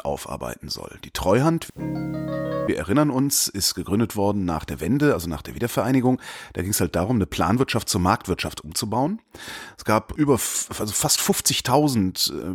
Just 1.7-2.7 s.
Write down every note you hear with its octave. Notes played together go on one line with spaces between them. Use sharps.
C#2 C#3 F3 A#3 D#4
F5
D#5
C#5
D#5
B4
C#5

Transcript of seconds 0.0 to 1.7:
aufarbeiten soll. Die Treuhand,